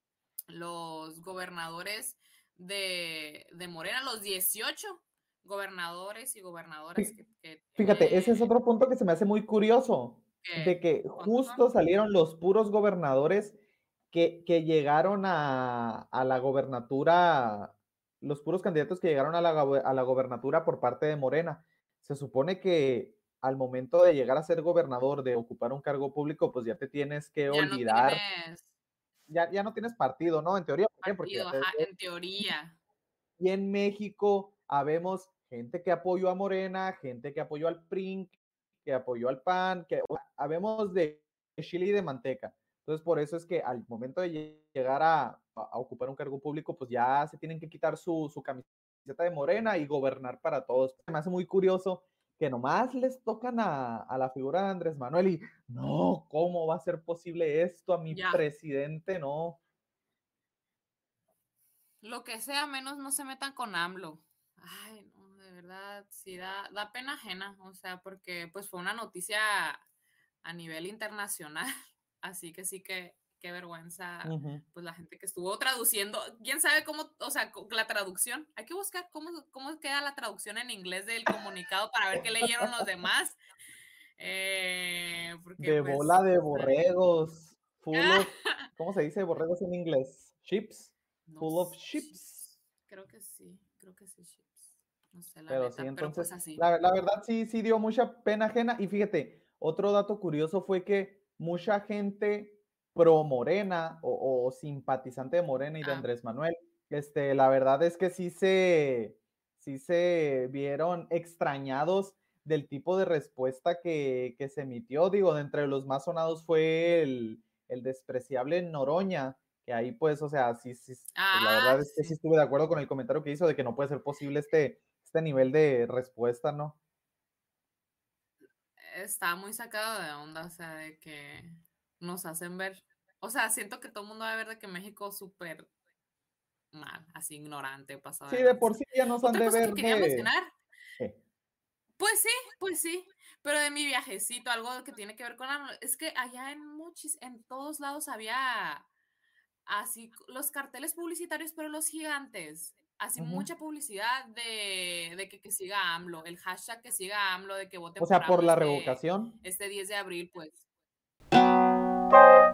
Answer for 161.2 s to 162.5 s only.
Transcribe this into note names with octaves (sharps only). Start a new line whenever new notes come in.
F#3 B3 F#5 G5 D6
C5 C#5 D#5 G5 G#5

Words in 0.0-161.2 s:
los gobernadores de, de Morena, los 18 gobernadores y gobernadoras que, que Fíjate, ese es otro punto que se me hace muy curioso, de que justo salieron los puros gobernadores que, que llegaron a, a, la gobernatura, los puros candidatos que llegaron a la, a la gobernatura por parte de Morena. Se supone que al momento de llegar a ser gobernador, de ocupar un cargo público, pues ya te tienes que ya olvidar. No tienes ya, ya no tienes partido, ¿no? En teoría. Partido, Porque, ajá, en teoría. Y en México habemos gente que apoyó a Morena, gente que apoyó al PRIN, que apoyó al PAN, que habemos de chile y de manteca. Entonces, por eso es que al momento de llegar a, a ocupar un cargo público, pues ya se tienen que quitar su, su camiseta de Morena y gobernar para todos. Me hace muy curioso que nomás les tocan a, a, la figura de Andrés Manuel y no, ¿cómo va a ser posible esto a mi ya. presidente? No. Lo que sea, menos no se metan con AMLO. Ay, no, de verdad, sí da, da pena ajena, o sea, porque pues fue una noticia a nivel internacional, así que sí que qué vergüenza, uh -huh. pues la gente que estuvo traduciendo, quién sabe cómo, o sea, la traducción, hay que buscar cómo, cómo queda la traducción en inglés del comunicado para ver qué leyeron los demás. Eh, porque, de pues, bola de borregos, full of, ¿cómo se dice borregos en inglés? Chips, no full of chips. Creo que sí, creo que sí, chips. No sé, la pero neta, sí, entonces, pero pues así. La, la verdad sí, sí dio mucha pena ajena y fíjate, otro dato curioso fue que mucha gente pro Morena o, o, simpatizante de Morena y de Ah. Andrés Manuel, este, la verdad es que sí se, sí se vieron extrañados del tipo de respuesta que, que se emitió. Digo, de entre los más sonados fue el, el despreciable Noroña, que ahí pues, o sea, sí, sí, Ah, la verdad es que sí. sí estuve de acuerdo con el comentario que hizo de que no puede ser posible este, este nivel de respuesta, ¿no? Está muy sacado de onda, o sea, de que nos hacen ver. O sea, siento que todo el mundo va a ver de que México es súper mal, así ignorante, pasado. Sí, de por sí ya nos han de ver que quería de... mencionar. Pues sí, pues sí. Pero de mi viajecito, algo que tiene que ver con AMLO, es que allá en muchis, en todos lados había así los carteles publicitarios, pero los gigantes. Así mucha publicidad de, de que, que siga AMLO, el hashtag que siga AMLO, de que voten O sea, por AMLO la este- revocación. Este 10 de abril, pues.